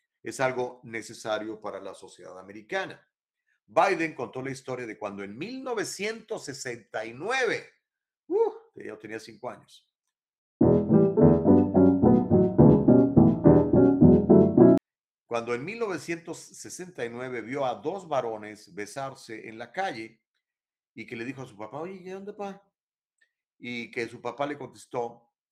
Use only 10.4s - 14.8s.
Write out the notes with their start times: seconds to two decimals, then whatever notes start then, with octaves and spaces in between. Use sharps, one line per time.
10.61 E1 E2 B2
10.89 A2 E3 G3
11.17 E2 D3 A3
11.45 G2 F#3 B3 D4
11.74 G2 F#3 C#4
12.02 B1 A2 F#3 B3
12.30 A1 A2 F#3
12.58 E1 D2 C#3 E3 B3
12.88 B2 G3 C#4
13.16 B1 A2 E3
13.44 E2 B2 G3 D4
13.73 B1 B2 G3 C#4 F#4
14.01 E1 E2 B2 F#3
14.29 G1 G2 F#3 A3 E4
14.57 B2 F#3 C#4 E4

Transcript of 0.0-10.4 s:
es algo necesario para la sociedad americana. Biden contó la historia de cuando en 1969, uh, yo tenía cinco años,